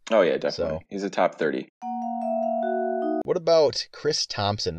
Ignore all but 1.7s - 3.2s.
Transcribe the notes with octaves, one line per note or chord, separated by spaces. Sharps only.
A#3 F#5
F5
A#3 E5
F5
F#4
D#4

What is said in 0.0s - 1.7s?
Oh yeah, definitely. So, he's a top thirty.